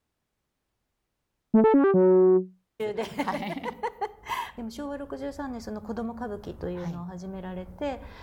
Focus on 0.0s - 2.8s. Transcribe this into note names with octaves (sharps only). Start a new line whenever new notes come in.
A3
A4
C#4
G4
F#3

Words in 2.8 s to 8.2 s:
うん、集中で、はい でも昭和63年その子ども歌舞伎というのを始められて、はい、